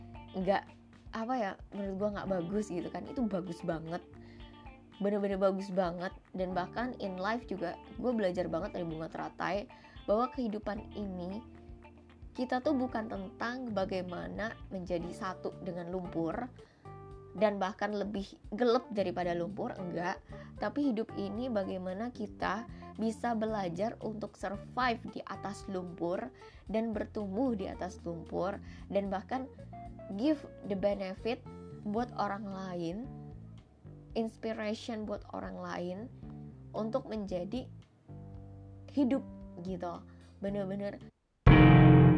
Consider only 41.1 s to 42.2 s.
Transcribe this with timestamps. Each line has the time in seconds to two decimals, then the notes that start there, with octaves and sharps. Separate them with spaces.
41.46 F1 D#3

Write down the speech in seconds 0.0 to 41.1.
Nggak apa ya menurut gua nggak bagus gitu kan. Itu bagus banget. Bener-bener bagus banget. Dan bahkan in life juga gue belajar banget dari bunga teratai bahwa kehidupan ini kita tuh bukan tentang bagaimana menjadi satu dengan lumpur dan bahkan lebih gelap daripada lumpur enggak. Tapi hidup ini bagaimana kita bisa belajar untuk survive di atas lumpur dan bertumbuh di atas lumpur dan bahkan give the benefit buat orang lain inspiration buat orang lain untuk menjadi hidup gitu. Bener-bener